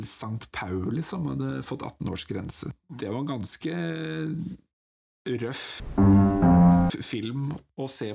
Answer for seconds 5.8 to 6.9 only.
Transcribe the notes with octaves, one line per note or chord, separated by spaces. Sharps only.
G2
F2